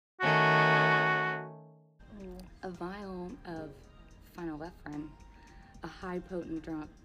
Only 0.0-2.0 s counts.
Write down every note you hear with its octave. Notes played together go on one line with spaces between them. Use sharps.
D#3 A3 C#4 F#4